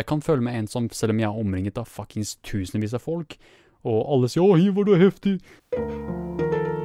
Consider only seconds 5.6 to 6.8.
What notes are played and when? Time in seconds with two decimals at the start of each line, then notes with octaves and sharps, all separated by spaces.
5.72 B4
5.76 D2 A#4
6.08 F3
6.39 D#3 A#4
6.52 A4
6.65 A#4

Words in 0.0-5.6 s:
Jeg kan føle meg ensom selv om jeg er omringet av fuckings tusenvis av folk, og alle sier 'Å, Hivar, du er heftig'.